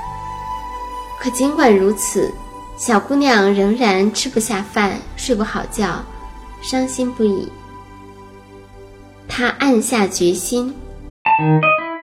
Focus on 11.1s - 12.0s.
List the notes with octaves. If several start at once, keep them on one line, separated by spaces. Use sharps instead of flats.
A5
D#3
D#5
E4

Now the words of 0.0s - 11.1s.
可尽管如此，小姑娘仍然吃不下饭，睡不好觉，伤心不已。她暗下决心，